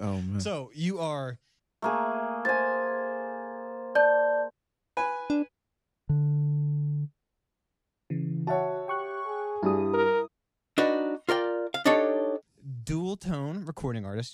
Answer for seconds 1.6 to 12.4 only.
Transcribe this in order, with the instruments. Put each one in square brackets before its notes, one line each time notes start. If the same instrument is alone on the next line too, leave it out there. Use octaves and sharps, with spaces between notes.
[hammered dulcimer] A3 A#3 G#4
[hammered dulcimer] C5 G#5 [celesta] A6
[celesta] D5 A5 G6
[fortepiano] B4 G#5
[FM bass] D4
[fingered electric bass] D3
[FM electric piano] C#3 E3
[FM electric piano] F#4 F#5 [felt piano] C#5 E5 A5
[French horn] G4 [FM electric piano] G5 C#6 F#6
[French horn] G#4
[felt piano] G2 G3 [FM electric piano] E4 D#6
[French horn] A#4
[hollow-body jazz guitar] D4 D#4 F#4 B4
F4 A#4 D5 G5
F5
D4 D#4 G4 A4 C#5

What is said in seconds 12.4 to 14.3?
Dualtone recording artist.